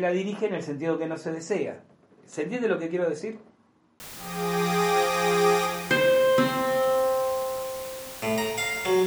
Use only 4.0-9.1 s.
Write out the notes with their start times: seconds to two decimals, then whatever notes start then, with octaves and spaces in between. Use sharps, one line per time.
4.13 F3 G#4 G5 D6 D#6 A#6
5.91 C5
6.38 C4
8.22 A2
8.38 A#5
8.58 F5
8.85 F#3